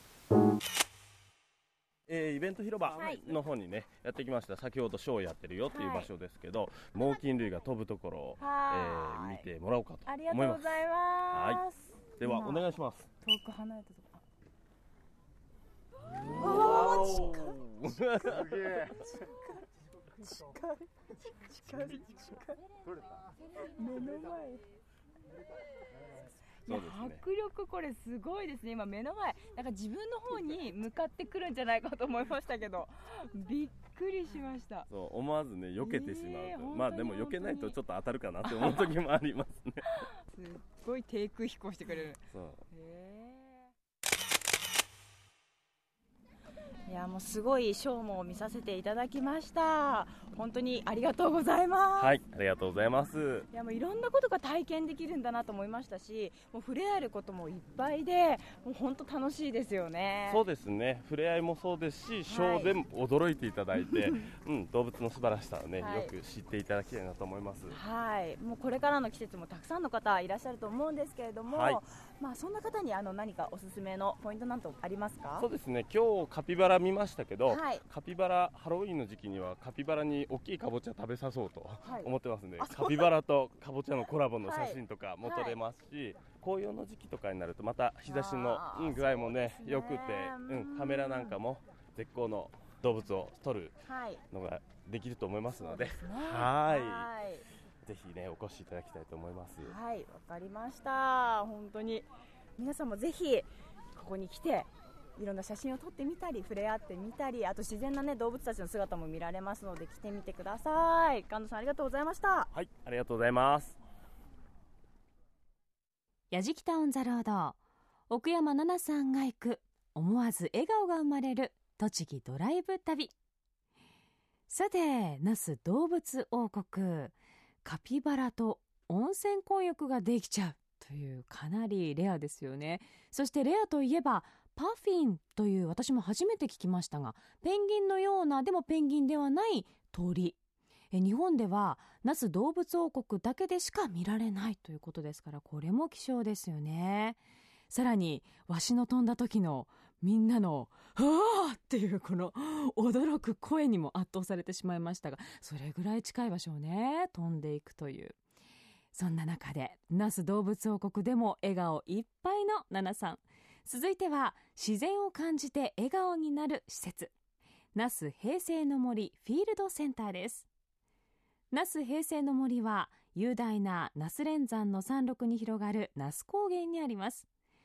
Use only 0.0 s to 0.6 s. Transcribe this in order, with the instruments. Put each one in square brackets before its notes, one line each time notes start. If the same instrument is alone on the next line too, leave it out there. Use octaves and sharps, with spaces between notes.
[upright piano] A2 G#3 D#4 F#4